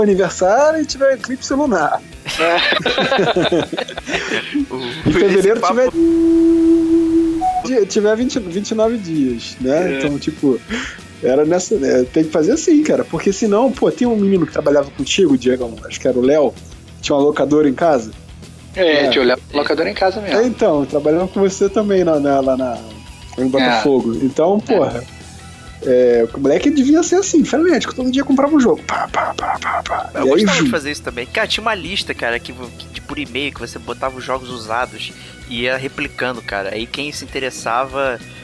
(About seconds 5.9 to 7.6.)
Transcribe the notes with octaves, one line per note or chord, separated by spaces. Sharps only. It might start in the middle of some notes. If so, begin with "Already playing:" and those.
E4
F#5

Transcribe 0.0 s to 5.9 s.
aniversário e tiver eclipse lunar. É. em fevereiro papo...